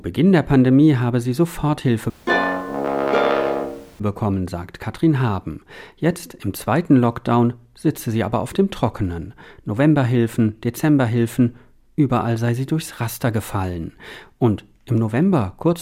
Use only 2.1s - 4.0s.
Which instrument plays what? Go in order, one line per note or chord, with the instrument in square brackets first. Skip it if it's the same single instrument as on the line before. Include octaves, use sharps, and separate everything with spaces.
[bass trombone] F#2 [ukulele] F4 B4 D5
[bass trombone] C#2
[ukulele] A#4 D5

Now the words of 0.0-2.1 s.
Beginn der Pandemie habe sie Soforthilfe